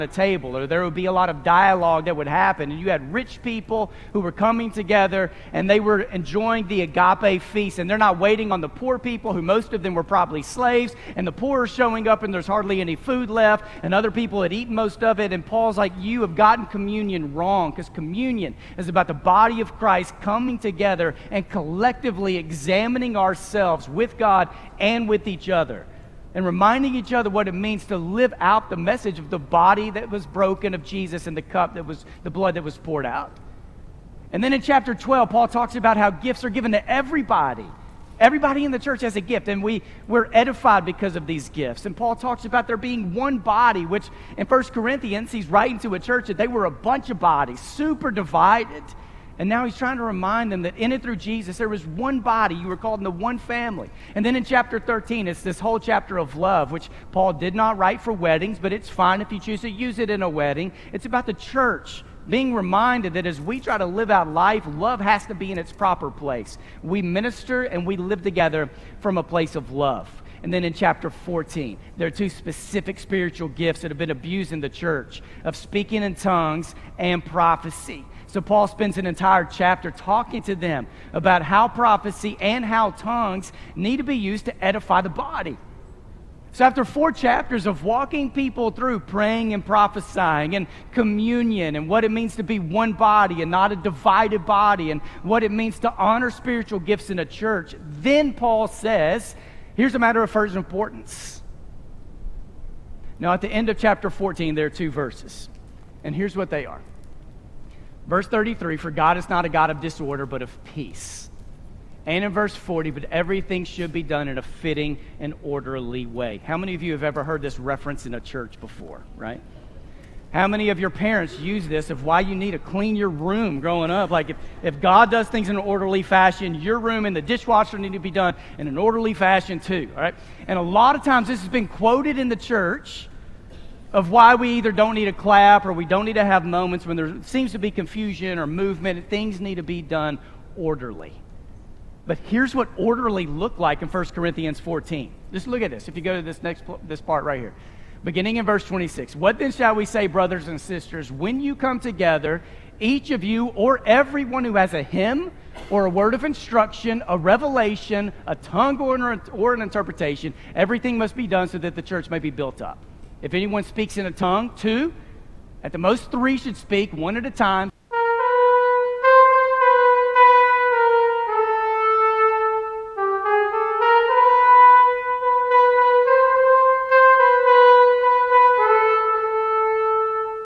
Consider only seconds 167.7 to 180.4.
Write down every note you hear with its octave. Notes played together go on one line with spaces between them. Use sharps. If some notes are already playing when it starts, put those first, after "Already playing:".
A#4
B4
C5
C5
B4
B4
A#4
A4
G4
G#4
A4
A#4
B4
B4
B4
B4
C5
C5
C5
B4
B4
B4
B4
A4
A4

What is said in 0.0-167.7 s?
a table, or there would be a lot of dialogue that would happen, and you had rich people who were coming together, and they were enjoying the agape feast, and they're not waiting on the poor people, who most of them were probably slaves, and the poor are showing up, and there's hardly any food left, and other people had eaten most of it, and Paul's like, you have gotten communion wrong, because communion is about the body of Christ coming together and collectively examining ourselves with God and with each other and reminding each other what it means to live out the message of the body that was broken of Jesus and the cup that was the blood that was poured out. And then in chapter 12, Paul talks about how gifts are given to everybody. Everybody in the church has a gift, and we, we're edified because of these gifts. And Paul talks about there being one body, which in 1 Corinthians, he's writing to a church that they were a bunch of bodies, super divided. And now he's trying to remind them that in and through Jesus, there was one body. You were called into one family. And then in chapter 13, it's this whole chapter of love, which Paul did not write for weddings, but it's fine if you choose to use it in a wedding. It's about the church being reminded that as we try to live out life, love has to be in its proper place. We minister and we live together from a place of love. And then in chapter 14, there are two specific spiritual gifts that have been abused in the church of speaking in tongues and prophecy. So Paul spends an entire chapter talking to them about how prophecy and how tongues need to be used to edify the body. So, after four chapters of walking people through praying and prophesying and communion and what it means to be one body and not a divided body and what it means to honor spiritual gifts in a church, then Paul says, here's a matter of first importance. Now, at the end of chapter 14, there are two verses, and here's what they are Verse 33 For God is not a God of disorder, but of peace. And in verse 40, but everything should be done in a fitting and orderly way. How many of you have ever heard this reference in a church before, right? How many of your parents use this of why you need to clean your room growing up? Like, if, if God does things in an orderly fashion, your room and the dishwasher need to be done in an orderly fashion too, all right? And a lot of times this has been quoted in the church of why we either don't need to clap or we don't need to have moments when there seems to be confusion or movement. Things need to be done orderly. But here's what orderly looked like in 1 Corinthians 14. Just look at this. If you go to this next this part right here. Beginning in verse 26. What then shall we say, brothers and sisters, when you come together, each of you or everyone who has a hymn or a word of instruction, a revelation, a tongue or an, or an interpretation, everything must be done so that the church may be built up. If anyone speaks in a tongue, two, at the most three should speak, one at a time.